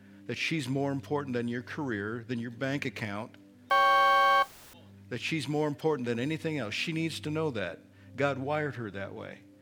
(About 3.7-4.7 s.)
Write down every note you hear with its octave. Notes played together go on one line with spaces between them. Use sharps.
C#5 G5